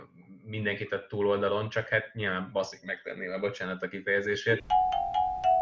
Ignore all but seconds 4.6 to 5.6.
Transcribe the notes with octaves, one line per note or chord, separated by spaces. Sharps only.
F#5 G#5
F5 G5
F#5 G#5
E5 F#5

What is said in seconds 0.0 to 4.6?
mindenkit a túloldalon, csak hát nyilván baszik megtenni a bocsánat a kifejezésért.